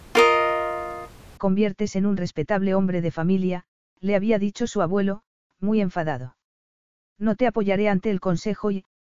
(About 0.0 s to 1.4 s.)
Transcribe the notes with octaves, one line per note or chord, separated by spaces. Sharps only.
F4 A#4 D#5